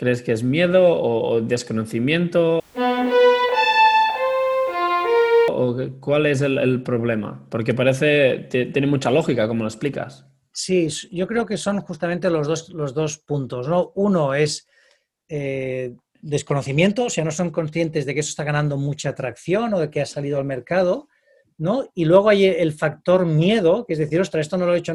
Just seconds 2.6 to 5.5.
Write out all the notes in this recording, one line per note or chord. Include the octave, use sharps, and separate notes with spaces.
B3
B4
A5
C5
F4
A#4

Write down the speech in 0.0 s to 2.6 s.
¿Crees que es miedo o, desconocimiento?